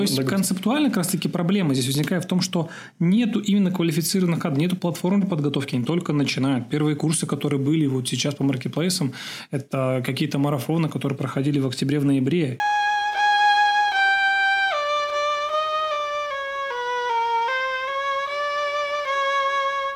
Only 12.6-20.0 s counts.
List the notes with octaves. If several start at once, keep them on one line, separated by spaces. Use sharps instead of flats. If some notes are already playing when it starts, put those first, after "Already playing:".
Already playing: G#5
G#5
G5
D5
D5
D#5
D5
C#5
B4
A#4
C5
C#5
D5
C#5